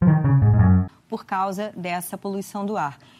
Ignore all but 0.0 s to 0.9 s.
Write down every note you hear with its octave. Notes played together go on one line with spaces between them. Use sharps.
F3
D#3
C#3
G#2
G#2
F#2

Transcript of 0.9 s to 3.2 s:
por causa dessa poluição do ar.